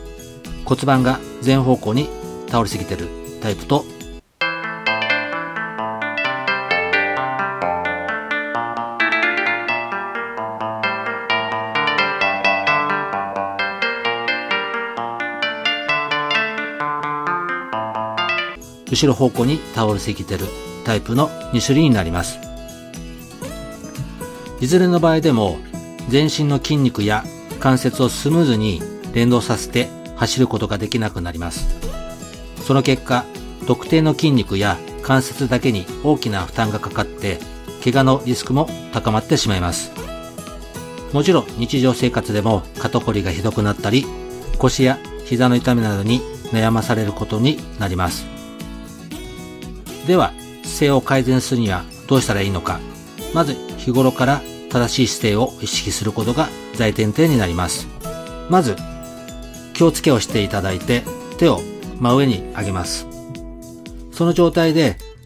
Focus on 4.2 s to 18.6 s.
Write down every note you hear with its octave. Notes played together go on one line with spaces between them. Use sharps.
E3 C5
A3
A2 C5
D5
D4 C5
E3
A3
A2
D4
E5
C3 D5
G3 C5
F2 A4
D4 G4
C3
G3
F2
D4
A3
D4
A#2
A#2
A3 E4
E4
D4 F4
G4
A#2 F4
A#2 E5
G3
A#3
A2
A2
G3 C5
A#3
A2 A#4
A2
D3 A#4
D5
G3 C5
G2 E5
G2 E5
D3 E5
G3
G2
G2
G3 C5
A#3 C5
A#2 A#4
D4 C5
G3 A#4
A#3
A#2
D4
A3 D5
D4 F5
D3 E5
D3 D5
F5
A3 E5
D4
D3
D3
F3
C4
A2
A2
F3 F5
E5
D5